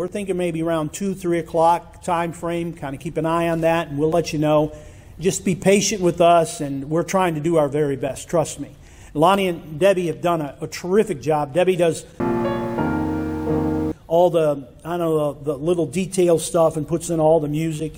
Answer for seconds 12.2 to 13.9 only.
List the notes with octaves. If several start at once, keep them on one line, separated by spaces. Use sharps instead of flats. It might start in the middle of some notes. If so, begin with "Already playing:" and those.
Already playing: C2 A#2 F3
C#5
F2 D#3 A#3 A#4
F2 D#3 A#3